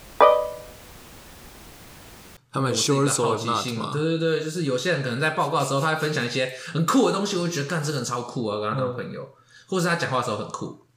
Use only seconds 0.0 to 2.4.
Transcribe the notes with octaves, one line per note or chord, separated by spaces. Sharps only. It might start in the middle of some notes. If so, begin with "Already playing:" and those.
B4 D5 D#5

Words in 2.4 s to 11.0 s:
他们修的好奇心嘛，对对对，就是有些人可能在报告的时候，他会分享一些很酷的东西，我会觉得干这个人超酷啊，跟他当朋友，或者是他讲话的时候很酷，